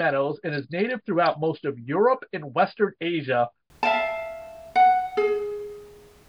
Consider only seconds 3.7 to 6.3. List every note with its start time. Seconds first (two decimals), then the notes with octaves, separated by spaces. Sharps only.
3.83 E5 F5 G5 A5
4.75 F#5
5.17 G#4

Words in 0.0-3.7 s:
meadows and is native throughout most of Europe and Western Asia.